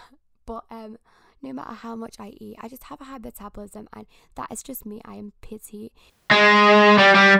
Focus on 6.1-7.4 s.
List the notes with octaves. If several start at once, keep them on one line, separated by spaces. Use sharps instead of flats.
G#3
G3
G3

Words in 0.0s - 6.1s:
but um, no matter how much I eat, I just have a high metabolism, and that is just me. I am petite.